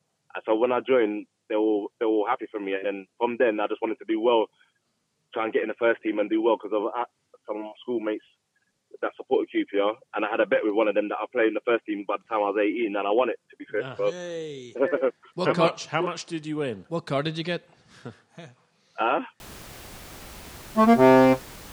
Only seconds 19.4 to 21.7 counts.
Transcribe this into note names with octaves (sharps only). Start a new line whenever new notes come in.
A3
A#3
C3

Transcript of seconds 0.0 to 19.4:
And so when I joined, they were they were all happy for me. And then from then, I just wanted to do well, try and get in the first team and do well because of uh, some of my schoolmates that supported QPR. And I had a bet with one of them that I played in the first team by the time I was 18, and I won it. To be fair, so, Hey. What How car? much? How much did you win? What car did you get? Huh?